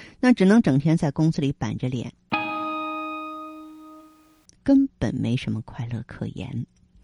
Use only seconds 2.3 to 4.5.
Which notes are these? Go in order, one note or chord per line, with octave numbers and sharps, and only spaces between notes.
D#4 G#5 D#6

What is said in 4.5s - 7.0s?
根本没什么快乐可言。